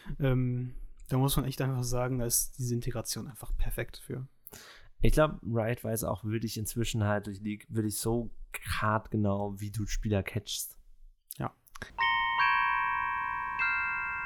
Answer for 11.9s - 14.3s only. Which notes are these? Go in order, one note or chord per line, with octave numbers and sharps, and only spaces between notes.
A#5 C6 A#6 C#7 G7
B5 C#6 G6 G#6 D7 E7
F6 G6 C7 E7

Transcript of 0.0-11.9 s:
Ähm, da muss man echt einfach sagen, da ist diese Integration einfach perfekt für. Ich glaube, Riot weiß auch wirklich inzwischen halt durch League wirklich so hart genau, wie du Spieler catchst. Ja.